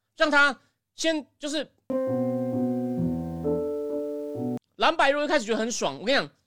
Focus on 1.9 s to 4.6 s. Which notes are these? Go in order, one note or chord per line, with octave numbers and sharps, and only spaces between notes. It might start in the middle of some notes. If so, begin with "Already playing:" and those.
Already playing: C4 C5
B2
B2
E2
D4 A4
D4
B2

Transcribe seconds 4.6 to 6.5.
蓝白如果一开始觉得很爽，我跟你讲，